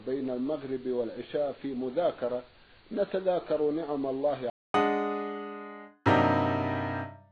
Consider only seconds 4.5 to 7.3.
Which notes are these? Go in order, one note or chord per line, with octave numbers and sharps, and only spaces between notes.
G#3 D4 F#5 D#6
G2 C3 F#3 G3 A#3 D#4